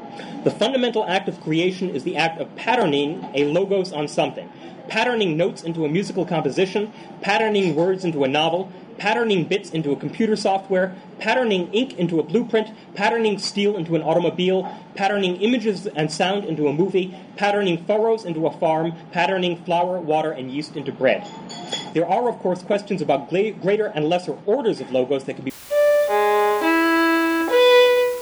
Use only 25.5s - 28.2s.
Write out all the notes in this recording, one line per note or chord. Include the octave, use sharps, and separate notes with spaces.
D5
G#3
E4
B4